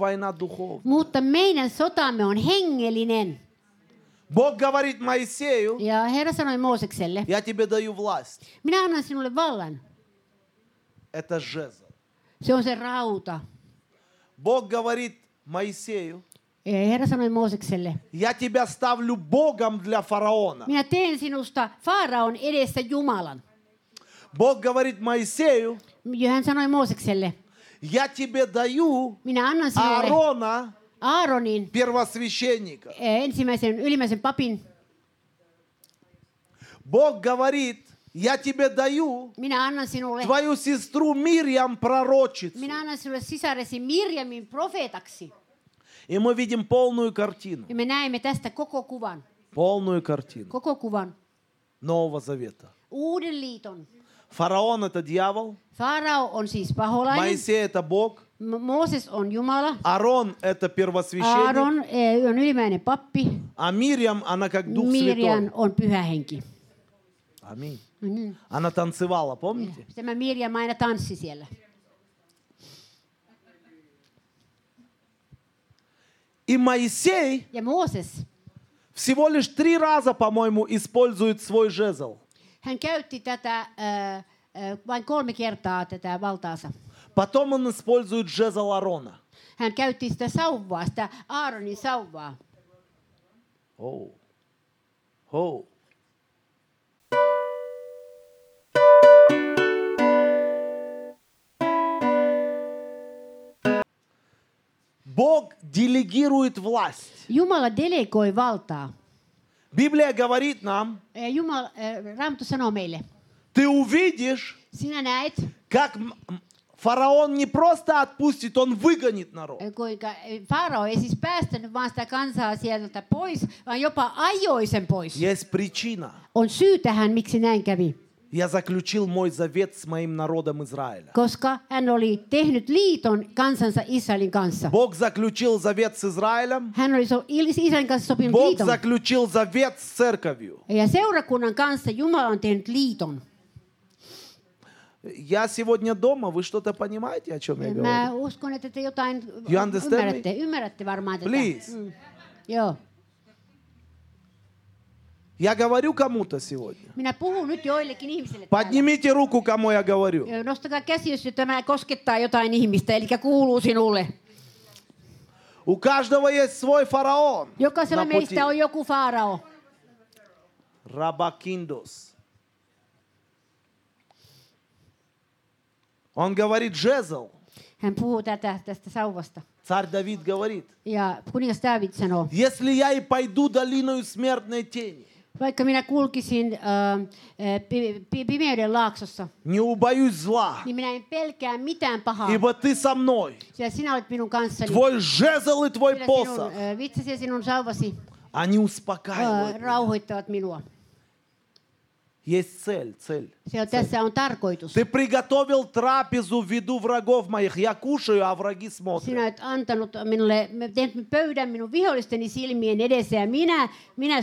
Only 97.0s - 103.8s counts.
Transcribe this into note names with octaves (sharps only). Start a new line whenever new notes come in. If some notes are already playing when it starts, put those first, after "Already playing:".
B4 D5
B4 D5
B4 D5
D4 F#4
F#4 A4
B3 D4
C#4 E4
B3 D4
G#3 B3